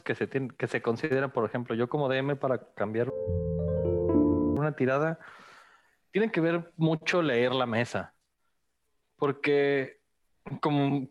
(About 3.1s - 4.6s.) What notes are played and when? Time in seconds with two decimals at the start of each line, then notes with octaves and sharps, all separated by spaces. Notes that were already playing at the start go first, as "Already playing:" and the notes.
Already playing: A4 C5
3.27 G1 F2 E3
3.59 D5
3.68 C5
3.77 A#4
3.85 F4 A4
4.09 E4
4.14 A#3 D4